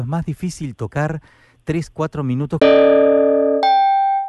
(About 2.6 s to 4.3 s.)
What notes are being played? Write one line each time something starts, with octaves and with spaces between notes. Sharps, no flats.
C#4 A4 D5 D#5
G5